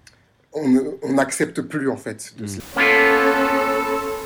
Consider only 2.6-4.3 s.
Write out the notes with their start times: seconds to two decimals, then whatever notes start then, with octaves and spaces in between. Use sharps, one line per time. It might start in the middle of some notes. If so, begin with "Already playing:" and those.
2.76 A#3 B3 C#4 F4 A4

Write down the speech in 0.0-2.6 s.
on n'accepte plus en fait de se hmm.